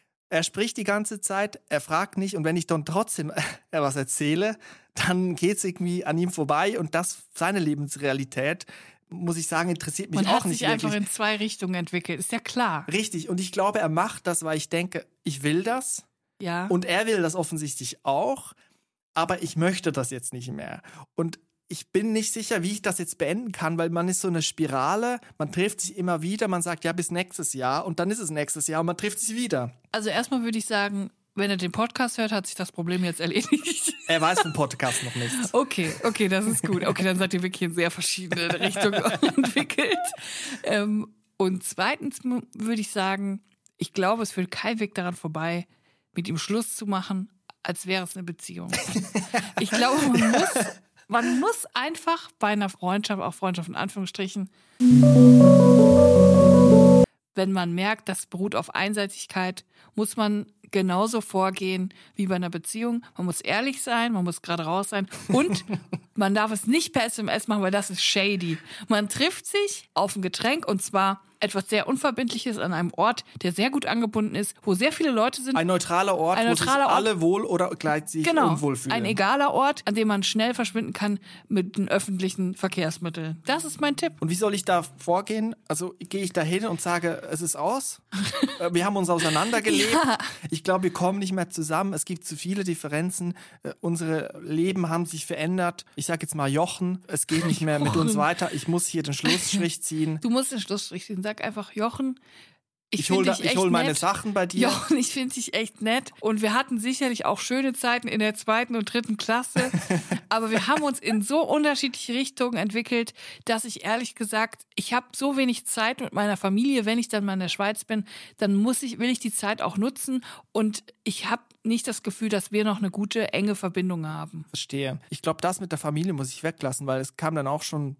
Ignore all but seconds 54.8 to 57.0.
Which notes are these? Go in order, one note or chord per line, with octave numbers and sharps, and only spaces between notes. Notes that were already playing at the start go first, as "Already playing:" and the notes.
Already playing: B3
C#3
D5
B3
F#3 C#5
B4
B3
A4
F#2
D5
F#3 C#5
C#5
F#3
B4
F#3
A4